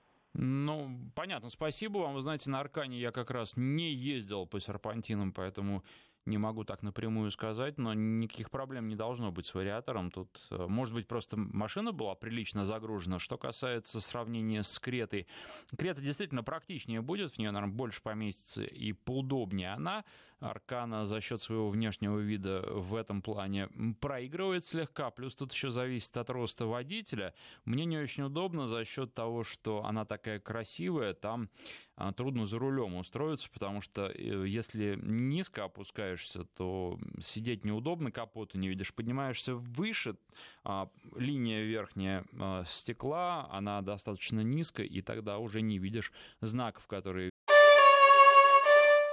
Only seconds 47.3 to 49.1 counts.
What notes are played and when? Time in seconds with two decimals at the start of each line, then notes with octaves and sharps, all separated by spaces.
47.49 D5
47.78 C#5
48.65 D5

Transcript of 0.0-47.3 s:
Ну, понятно, спасибо вам. Вы знаете, на Аркане я как раз не ездил по серпантинам, поэтому не могу так напрямую сказать, но никаких проблем не должно быть с вариатором. Тут, э, может быть, просто машина была прилично загружена. Что касается сравнения с Кретой, Крета действительно практичнее будет, в нее, наверное, больше поместится и поудобнее она. Аркана за счет своего внешнего вида в этом плане проигрывает слегка, плюс тут еще зависит от роста водителя. Мне не очень удобно за счет того, что она такая красивая, там а, трудно за рулем устроиться, потому что э, если низко опускаешься, то сидеть неудобно, капота не видишь. Поднимаешься выше, а, линия верхняя а, стекла, она достаточно низкая, и тогда уже не видишь знаков, которые